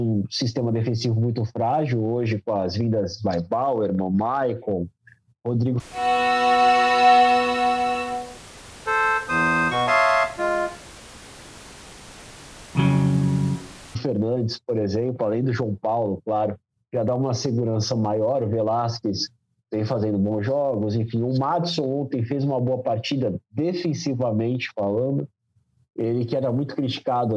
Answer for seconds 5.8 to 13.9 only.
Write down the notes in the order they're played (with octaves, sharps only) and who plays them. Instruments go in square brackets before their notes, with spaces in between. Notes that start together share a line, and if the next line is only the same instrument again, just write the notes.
[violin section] B3 F#4 E6
[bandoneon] A4 C5
E2 C5 D#6
B2 F#4 C#6
C#5 E5 F5 A5 C6 D#6
G#3 F4
[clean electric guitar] F2 C#3 F#3